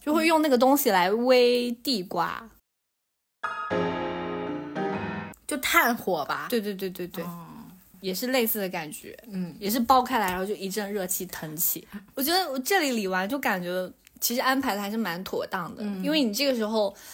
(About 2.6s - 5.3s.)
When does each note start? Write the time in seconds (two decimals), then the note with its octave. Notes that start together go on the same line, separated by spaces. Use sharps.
3.43 D#6 F6 G#6
3.70 A#1 F2 C4 D#4 G#4 G#6
4.47 D3
4.75 D#3 F#3 G3 D#4 G4
4.93 E2 G#2 D#7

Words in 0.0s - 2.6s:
就会用那个东西来煨地瓜。